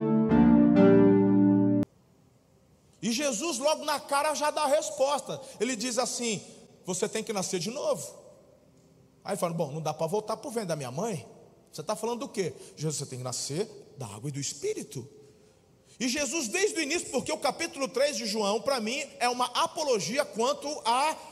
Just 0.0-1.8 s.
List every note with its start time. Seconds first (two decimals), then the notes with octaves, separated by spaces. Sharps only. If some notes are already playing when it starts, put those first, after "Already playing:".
Already playing: D3 A3 E4 A4
0.29 D2 D3 F3 A#3 D4
0.75 A#2 G3 D4